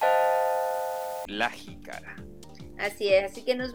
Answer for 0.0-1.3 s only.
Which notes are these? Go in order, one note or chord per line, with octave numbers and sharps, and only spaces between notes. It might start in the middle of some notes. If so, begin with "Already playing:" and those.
C5 D#5 F5 G5 A5